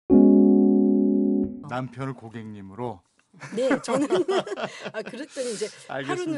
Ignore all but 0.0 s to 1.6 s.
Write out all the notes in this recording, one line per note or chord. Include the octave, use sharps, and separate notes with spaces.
G#3 B3 C#4 F#4